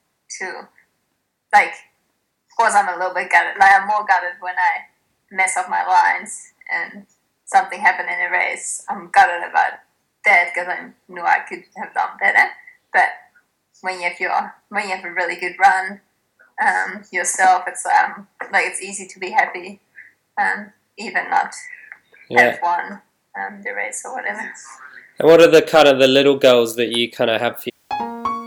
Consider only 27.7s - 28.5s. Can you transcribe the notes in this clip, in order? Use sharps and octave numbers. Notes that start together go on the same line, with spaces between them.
G#5
A#3 A#5
C#6